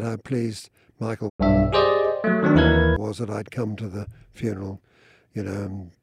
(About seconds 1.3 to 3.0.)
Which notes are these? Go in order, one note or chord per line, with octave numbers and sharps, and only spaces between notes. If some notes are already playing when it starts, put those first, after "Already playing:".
B1 G2 E5
G4 G#4 C5 D5 D#5
F#3 A3
D#3 F#3 C4 D4
D#2 E3 E4 A#4 B4 G#6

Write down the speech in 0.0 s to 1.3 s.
how pleased Michael